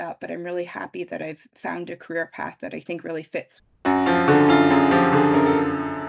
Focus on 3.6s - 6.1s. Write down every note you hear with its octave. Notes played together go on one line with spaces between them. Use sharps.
F#2 F#4
F3 F4
D3 F#4
F#2 F4
F#2 G#4
F3 G4
D3 G#4
F#2 A#4
A4